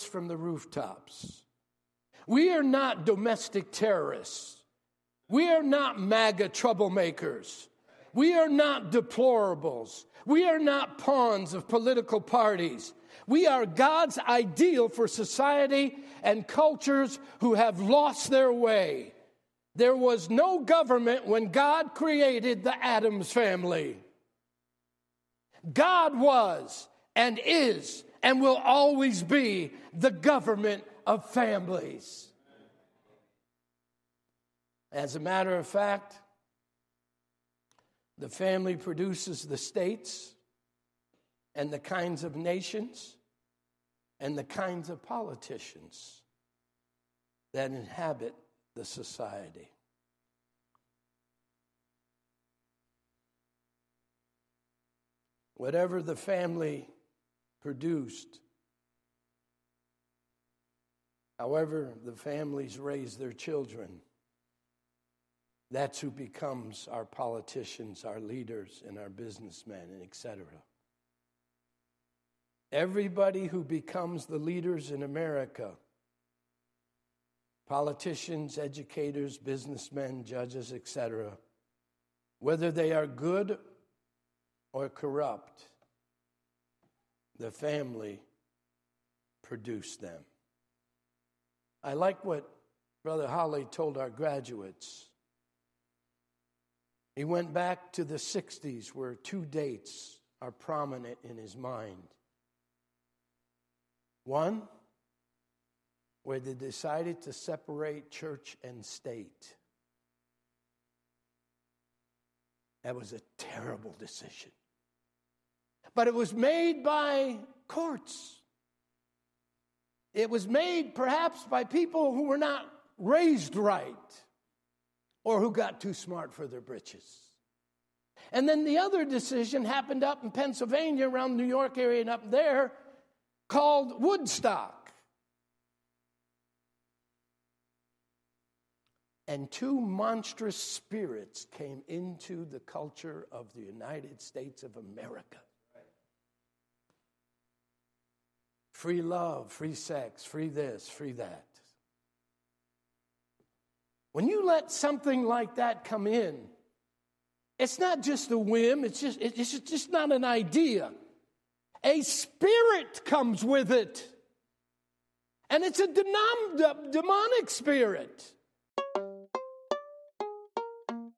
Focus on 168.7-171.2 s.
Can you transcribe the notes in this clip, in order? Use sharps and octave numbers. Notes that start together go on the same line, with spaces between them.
C#5
G3
C5
D5
G#4
A#4
A#3